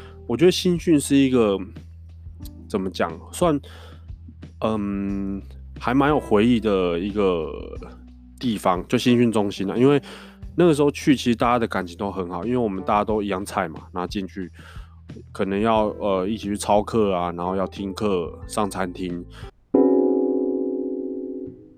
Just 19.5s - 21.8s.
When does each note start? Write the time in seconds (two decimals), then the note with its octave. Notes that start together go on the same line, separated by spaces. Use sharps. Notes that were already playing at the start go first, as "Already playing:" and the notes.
19.74 C4 C#4 D#4 F#4 G#4 B4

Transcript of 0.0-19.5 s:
我觉得新训是一个怎么讲，算嗯还蛮有回忆的一个地方，就新训中心啊。因为那个时候去，其实大家的感情都很好，因为我们大家都一样菜嘛，然后进去可能要呃一起去操课啊，然后要听课、上餐厅，